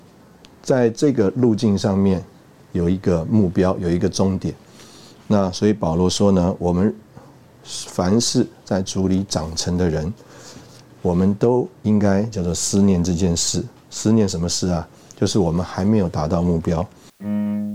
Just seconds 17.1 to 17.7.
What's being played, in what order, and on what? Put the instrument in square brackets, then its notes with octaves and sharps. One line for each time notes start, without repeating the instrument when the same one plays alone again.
[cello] G#2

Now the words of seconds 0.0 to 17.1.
在这个路径上面有一个目标，有一个终点。那所以保罗说呢，我们凡是在主里长成的人，我们都应该叫做思念这件事。思念什么事啊？就是我们还没有达到目标，